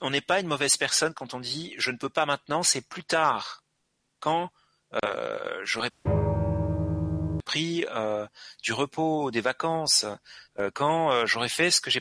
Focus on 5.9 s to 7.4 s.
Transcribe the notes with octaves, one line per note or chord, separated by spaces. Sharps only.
G#1 E2 G#2 D#3